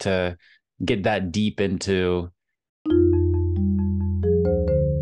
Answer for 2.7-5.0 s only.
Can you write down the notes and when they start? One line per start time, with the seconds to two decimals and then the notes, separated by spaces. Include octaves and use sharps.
2.86 D#4
2.90 F2 F4
3.13 F2
3.34 F2
3.56 G3
3.79 F2
4.01 F2
4.23 F3 G#4
4.45 D2 C5
4.68 D3 C5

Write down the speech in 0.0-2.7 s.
to get that deep into